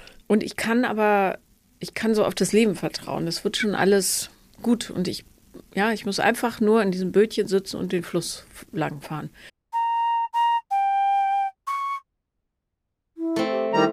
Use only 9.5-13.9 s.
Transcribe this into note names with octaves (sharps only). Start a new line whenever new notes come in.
A#5
A#5
G5
C#6
E4
A3 C4
G4
D#3 G3 E4 A#5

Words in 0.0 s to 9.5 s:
Und ich kann aber, ich kann so auf das Leben vertrauen. Das wird schon alles gut und ich, ja, ich muss einfach nur in diesem Bötchen sitzen und den Fluss langfahren.